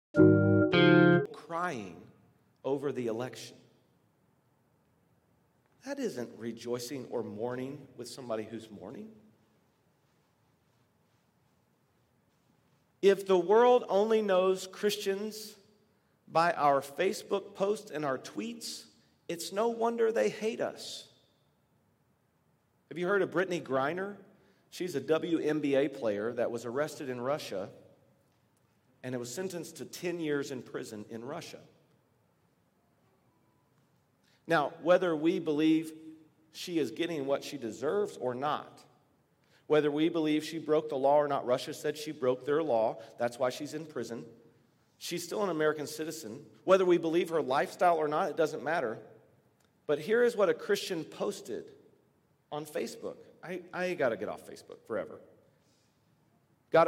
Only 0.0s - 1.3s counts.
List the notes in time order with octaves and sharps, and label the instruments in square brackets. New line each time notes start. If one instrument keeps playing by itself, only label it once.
[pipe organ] G#2 G3 A#4 [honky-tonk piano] D#3 F#4
[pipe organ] C#3 [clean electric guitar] F3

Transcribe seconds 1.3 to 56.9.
crying over the election. That isn't rejoicing or mourning with somebody who's mourning. If the world only knows Christians by our Facebook posts and our tweets, it's no wonder they hate us. Have you heard of Brittney Griner? She's a WNBA player that was arrested in Russia and it was sentenced to 10 years in prison in Russia. Now, whether we believe she is getting what she deserves or not, whether we believe she broke the law or not, Russia said she broke their law. That's why she's in prison. She's still an American citizen. Whether we believe her lifestyle or not, it doesn't matter. But here is what a Christian posted on Facebook. I, I got to get off Facebook forever. Got